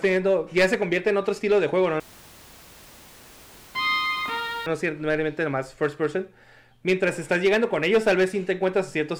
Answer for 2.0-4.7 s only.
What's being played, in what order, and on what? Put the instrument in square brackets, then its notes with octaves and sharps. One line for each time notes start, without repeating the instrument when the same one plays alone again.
[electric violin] C6 D#6
A#4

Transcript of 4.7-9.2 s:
no simplemente nomás first person. Mientras estás llegando con ellos, tal vez sí te encuentras ciertos